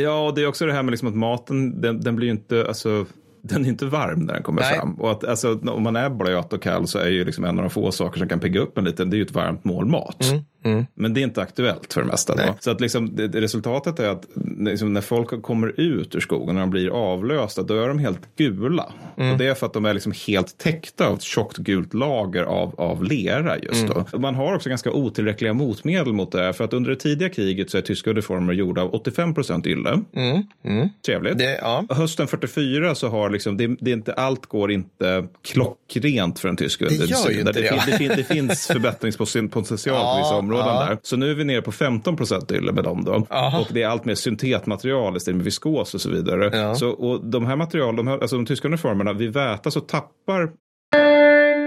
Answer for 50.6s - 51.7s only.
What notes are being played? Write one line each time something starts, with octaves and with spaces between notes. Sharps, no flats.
D4 D5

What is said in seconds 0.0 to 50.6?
Ja, och det är också det här med liksom mot maten, den, den blir ju inte, alltså, den är inte varm när den kommer Nej. fram. Och att, alltså, om man är blöt och kall så är ju liksom en av de få saker som kan pigga upp en lite, det är ju ett varmt mål mat. Men det är inte aktuellt för det mesta. Då. Mm. Så att liksom, det, resultatet är att liksom, när folk kommer ut ur skogen, när de blir avlösta, då är de helt gula. Mm. Och det är för att de är liksom helt täckta av ett tjockt gult lager av, av lera just då. Mm. Och Man har också ganska otillräckliga motmedel mot det här. För att under det tidiga kriget så är tyska uniformer gjorda av 85 procent ylle. Trevligt. Mm, Det, ja. Hösten 44 så har liksom, det, det är inte, allt går inte klockrent för en tysk inte det, det, det, fin- det finns förbättringspotential Ja, på vissa områden ja. där. Så nu är vi nere på 15 procent ylle med dem då. Aha. Och det är allt mer syntetmaterial istället med viskos och så vidare. Ja. Så, och de här materialen, de, här, alltså de tyska uniformerna, vid väta så tappar